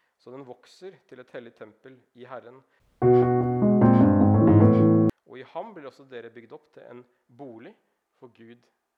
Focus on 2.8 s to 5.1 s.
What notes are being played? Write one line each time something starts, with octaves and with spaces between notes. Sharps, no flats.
B2 F#4
F#4
F#4
G#3
A#2 C4
G2 C4
G#2 C4
A2
E3
G#2
A2 B3
E3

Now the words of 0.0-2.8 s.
så den vokser til et hellig tempel i Herren.